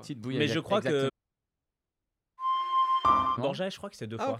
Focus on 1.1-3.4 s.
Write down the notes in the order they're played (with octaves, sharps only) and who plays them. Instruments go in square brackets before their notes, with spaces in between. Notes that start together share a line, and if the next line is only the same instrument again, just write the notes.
[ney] C6
[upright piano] D6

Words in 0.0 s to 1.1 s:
Petite bouille. Mais je crois que.